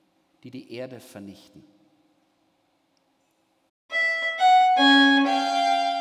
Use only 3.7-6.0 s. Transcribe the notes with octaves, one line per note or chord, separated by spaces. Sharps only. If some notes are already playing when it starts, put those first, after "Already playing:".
E5
F#5
C#4 G#5
F5 G5